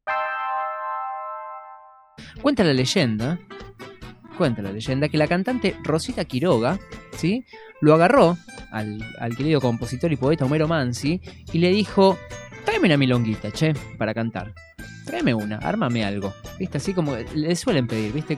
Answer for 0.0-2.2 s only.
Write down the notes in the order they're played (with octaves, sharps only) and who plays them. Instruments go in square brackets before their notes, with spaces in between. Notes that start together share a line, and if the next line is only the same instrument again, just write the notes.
[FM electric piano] D#5 G5 A5 C6 E6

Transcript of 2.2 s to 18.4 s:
Cuenta la leyenda. Cuenta la leyenda que la cantante Rosita Quiroga, ¿sí? Lo agarró al, al querido compositor y poeta Homero Mansi y le dijo: Tráeme una milonguita, che, para cantar. Tráeme una, ármame algo. ¿Viste? Así como le suelen pedir, ¿viste?